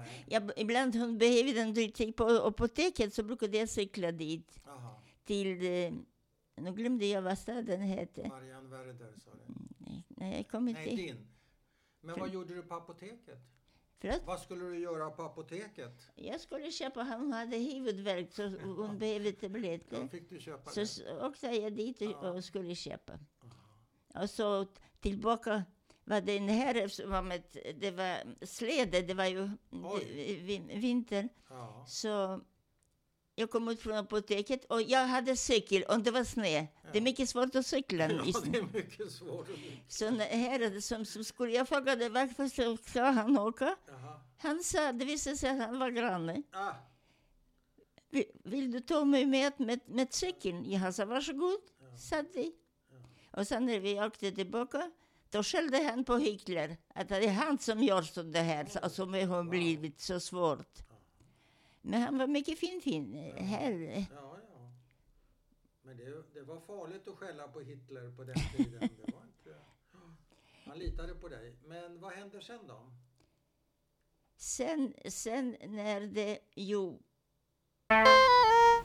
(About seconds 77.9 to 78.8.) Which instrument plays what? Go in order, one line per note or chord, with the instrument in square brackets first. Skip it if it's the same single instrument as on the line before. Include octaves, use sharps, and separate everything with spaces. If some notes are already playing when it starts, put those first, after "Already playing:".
Already playing: [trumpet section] A3
[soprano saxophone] C5
B4
A4
A#4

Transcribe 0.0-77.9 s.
Nej. Jag, ibland hon behövde en dryg på apoteket så brukade jag cykla dit. Aha. Till, eh, nu glömde jag vad staden hette. Marianne Werder sa det. Nej, nej, jag Nej, inte... din. Men vad gjorde du på apoteket? Förlåt? Vad skulle du göra på apoteket? Jag skulle köpa, han hade huvudvärk så hon behövde tabletter. fick du köpa Så det. åkte jag dit och, Ja. och skulle köpa. Och så tillbaka var det en herre som var med, det var släde, det var ju Oj. vi- vinter. Ja. Så jag kom ut från apoteket och jag hade cykel och det var snö. Det är mycket svårt att cykla ja, det är mycket svårt. Så herren som, som skulle, jag frågade varför så ska han åka? Jaha. Han sa, det visade sig att han var granne. Ah, Vill, vill du ta mig med, med, med cykeln? Jag sa varsågod, satt vi. Och sen när vi åkte tillbaka, då skällde han på Hitler. Att det är han som gör så det här, så, som har blivit så svårt. Men han var mycket fin, fin herre. ja, ja. Men det, det var farligt att skälla på Hitler på den tiden. Det var inte... Han litade på dig. Men vad hände sen då? Sen, sen när det jo,